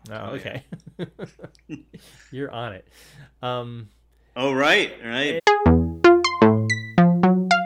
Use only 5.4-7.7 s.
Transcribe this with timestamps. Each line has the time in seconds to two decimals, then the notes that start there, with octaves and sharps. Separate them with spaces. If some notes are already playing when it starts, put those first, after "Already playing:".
5.47 G#4
5.66 E2
6.04 F4
6.24 C6
6.42 A2
6.70 B6
6.98 F3
7.23 F#3
7.51 F5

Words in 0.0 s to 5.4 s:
Oh, okay. You're on it. Um, oh, right, right.